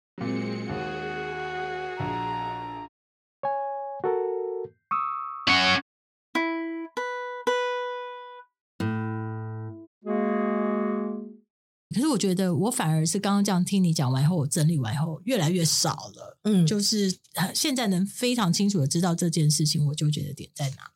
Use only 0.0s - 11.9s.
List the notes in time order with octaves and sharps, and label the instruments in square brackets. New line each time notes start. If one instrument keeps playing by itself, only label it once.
[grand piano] A#2 F#3 [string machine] G#3 C4 C#7
[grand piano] D#2 [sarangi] F#4 [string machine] G#4
[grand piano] A#1 [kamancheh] A#5
[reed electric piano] C#5 G#5
F#4 A4 A#4
C#6 D#6 E6
[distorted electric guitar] C#4 F#5
[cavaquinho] E4
B4
B4
[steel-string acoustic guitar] A2
[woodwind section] G#3 A#3 F#4 G#4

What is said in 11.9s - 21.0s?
可是我觉得我反而是刚刚这样听你讲完以后，我整理完以后越来越少了。嗯，就是现在能非常清楚的知道这件事情，我纠结的点在哪。